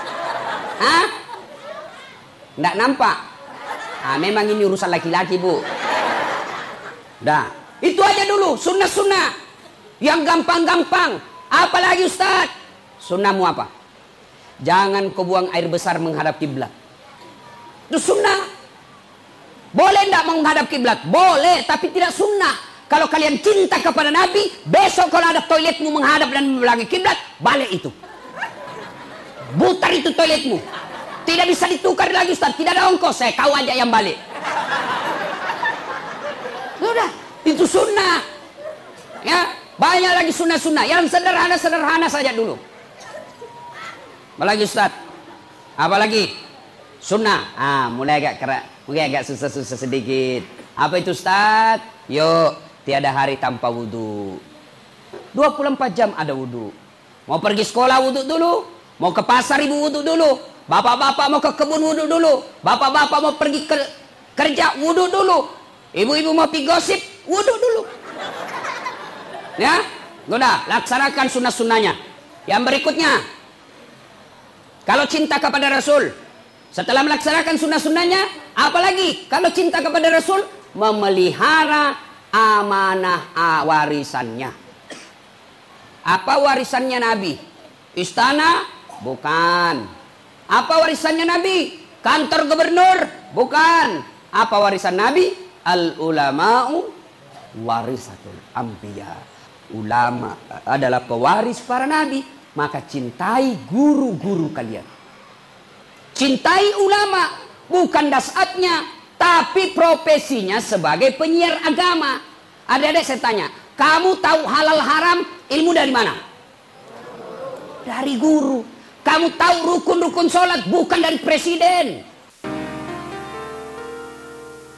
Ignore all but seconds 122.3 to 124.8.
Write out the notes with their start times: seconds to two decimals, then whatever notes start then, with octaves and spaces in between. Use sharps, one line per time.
122.44 D2 C3 G3 A#3 D#4
122.66 D#4
122.88 F4
123.12 G4
123.34 A4
123.78 A#4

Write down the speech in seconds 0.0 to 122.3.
Ah? Enggak nampak. Ah, memang ini urusan laki-laki, Bu. Dah, itu aja dulu, sunnah-sunnah. Yang gampang-gampang. Apalagi Ustaz? Sunnahmu apa? Jangan kau buang air besar menghadap kiblat. Itu sunnah. Boleh tidak menghadap kiblat? Boleh, tapi tidak sunnah. Kalau kalian cinta kepada Nabi, besok kalau ada toiletmu menghadap dan membelakangi kiblat, balik itu. Butar itu toiletmu. Tidak bisa ditukar lagi Ustaz, tidak ada ongkos. Saya kau aja yang balik. Sudah, itu sunnah. Ya, banyak lagi sunnah-sunnah. Yang sederhana-sederhana saja dulu. Apalagi Ustaz? Apalagi? Sunnah. Ah, mulai agak kerak, mulai agak susah-susah sedikit. Apa itu Ustaz? Yuk, tiada hari tanpa wudhu. 24 jam ada wudhu. Mau pergi sekolah wudhu dulu. Mau ke pasar ibu wudhu dulu. Bapak-bapak mau ke kebun wudhu dulu. Bapak-bapak mau pergi ke kerja wudhu dulu. Ibu-ibu mau pergi gosip wudhu dulu. Ya, udah laksanakan sunnah-sunnahnya. Yang berikutnya, kalau cinta kepada Rasul, setelah melaksanakan sunnah-sunnahnya, apalagi kalau cinta kepada Rasul, memelihara amanah warisannya. Apa warisannya Nabi? Istana? Bukan. Apa warisannya Nabi? Kantor gubernur? Bukan. Apa warisan Nabi? Al ulama'u warisatul anbiya. Ulama adalah pewaris para nabi maka cintai guru-guru kalian. Cintai ulama, bukan dasatnya, tapi profesinya sebagai penyiar agama. Ada-ada saya tanya, kamu tahu halal haram ilmu dari mana? Dari guru. Kamu tahu rukun-rukun sholat bukan dari presiden,